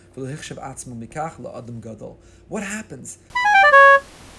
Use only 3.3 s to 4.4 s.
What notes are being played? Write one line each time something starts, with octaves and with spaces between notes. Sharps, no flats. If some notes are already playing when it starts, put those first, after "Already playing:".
B5
G#5
G5
D5
C#5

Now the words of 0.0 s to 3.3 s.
v'lehichshav atzmo mikach la'adam gadol." What happens?